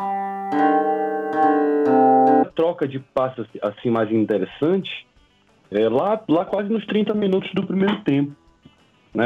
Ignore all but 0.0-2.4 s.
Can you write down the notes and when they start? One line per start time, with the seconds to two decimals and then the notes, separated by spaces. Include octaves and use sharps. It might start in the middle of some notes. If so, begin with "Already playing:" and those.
Already playing: G3
0.52 D3
0.59 D#3
1.33 D#3
1.42 D3
1.85 C3
2.27 D3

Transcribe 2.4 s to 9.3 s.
troca de passes assim mais interessante é, lá, lá quase nos 30 minutos do primeiro tempo. Né?